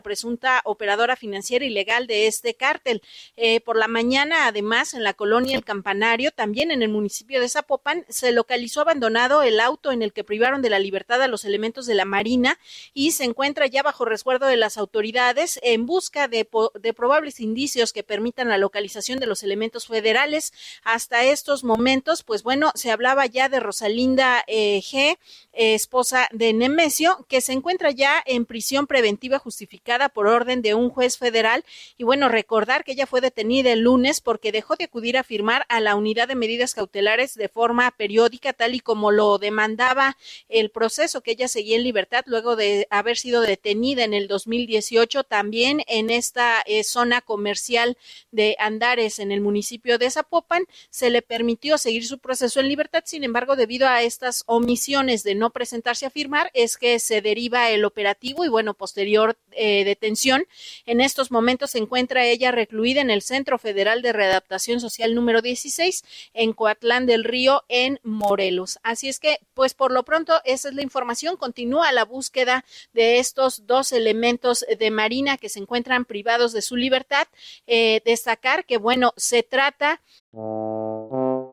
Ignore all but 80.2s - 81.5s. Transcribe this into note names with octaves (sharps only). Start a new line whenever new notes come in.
A2
C3